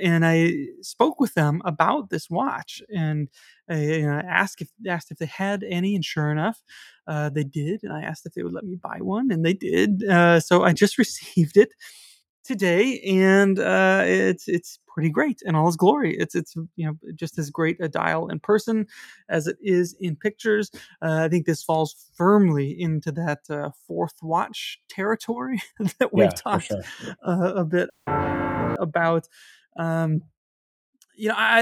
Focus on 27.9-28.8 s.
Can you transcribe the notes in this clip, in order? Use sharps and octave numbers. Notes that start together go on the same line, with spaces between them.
G1 F2 D3
A#2 F3 A#3 D4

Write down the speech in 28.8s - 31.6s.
about. Um, you know, I